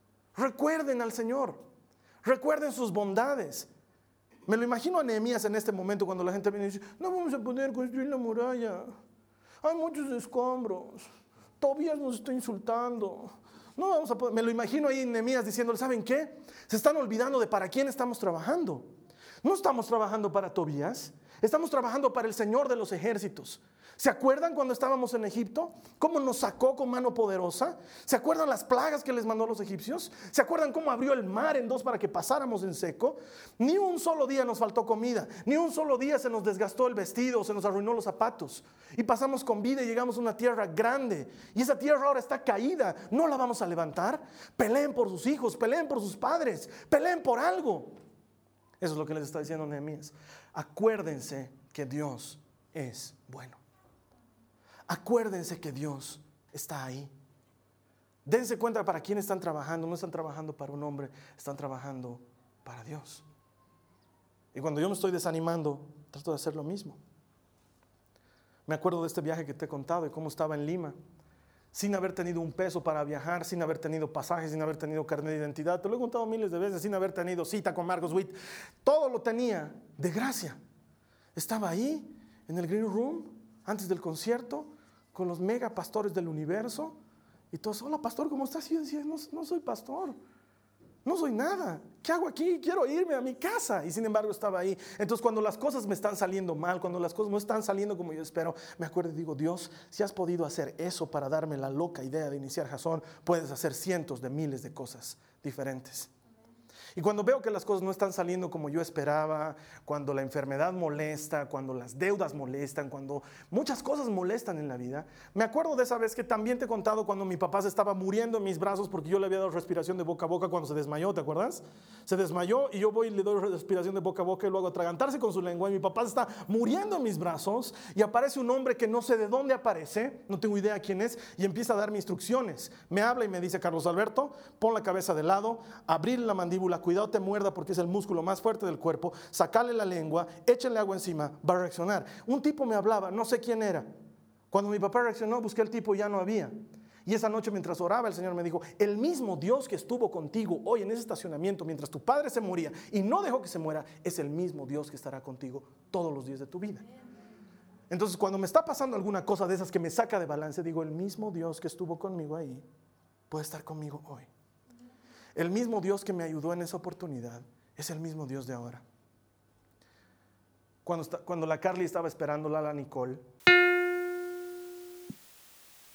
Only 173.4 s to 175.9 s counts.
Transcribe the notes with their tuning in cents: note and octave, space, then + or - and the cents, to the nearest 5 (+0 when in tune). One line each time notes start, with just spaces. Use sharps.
F4 +30